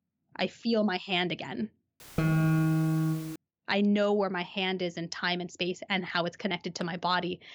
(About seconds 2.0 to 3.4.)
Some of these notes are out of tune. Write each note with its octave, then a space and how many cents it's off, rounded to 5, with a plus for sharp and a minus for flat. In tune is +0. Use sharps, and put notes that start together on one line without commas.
D#3 +35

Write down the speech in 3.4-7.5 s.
I know where my hand is in time and space and how it's connected to my body.